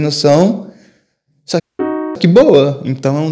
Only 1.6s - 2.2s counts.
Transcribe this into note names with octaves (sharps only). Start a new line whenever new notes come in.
D#4 F#4